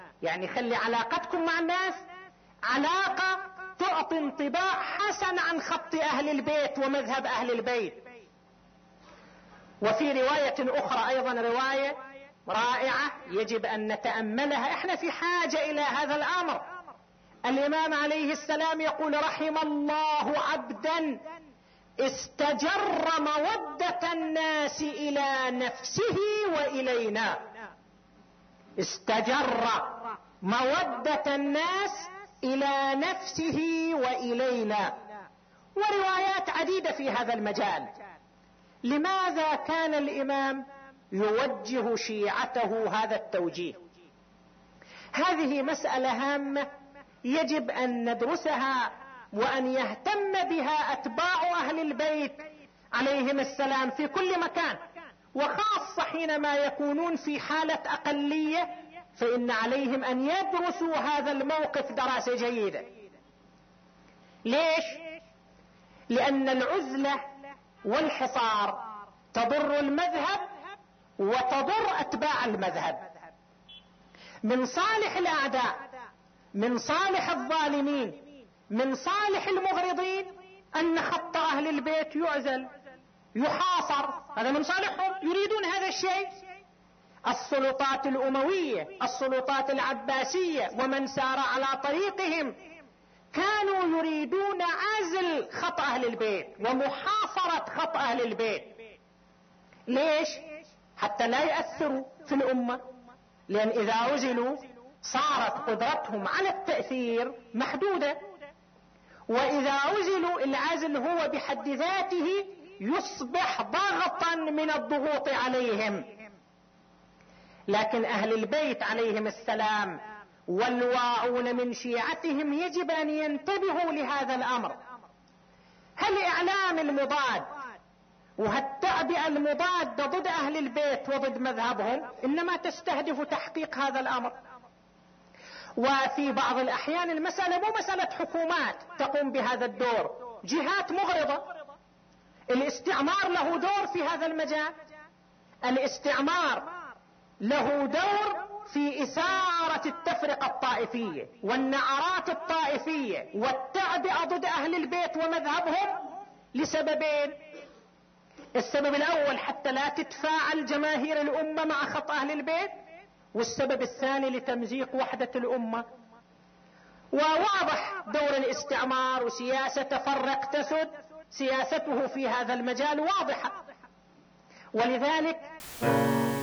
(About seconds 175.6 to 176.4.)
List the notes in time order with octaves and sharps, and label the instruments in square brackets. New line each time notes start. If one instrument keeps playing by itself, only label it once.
[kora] A#2 B4 [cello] C#3 [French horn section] A#3